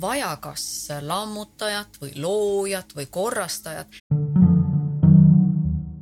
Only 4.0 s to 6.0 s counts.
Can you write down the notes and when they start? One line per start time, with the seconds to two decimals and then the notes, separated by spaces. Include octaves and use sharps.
4.11 D3
4.36 F#3
4.41 F2 D3 F3
4.73 D3
5.02 F2 D#3 F#3
5.33 D3
5.64 D#2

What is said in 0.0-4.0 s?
vaja kas lammutajat või loojat või korrastajat.